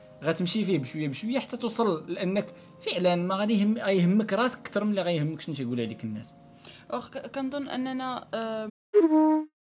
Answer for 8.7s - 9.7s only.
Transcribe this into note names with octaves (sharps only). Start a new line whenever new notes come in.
G#4
E4
D#4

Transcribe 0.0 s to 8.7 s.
غتمشي فيه بشوية بشوية حتى توصل لأنك فعلا ما غادي يهم يهمك راسك أكثر من اللي غيهمك شنو تيقول عليك الناس. أخ ك- كنظن أننا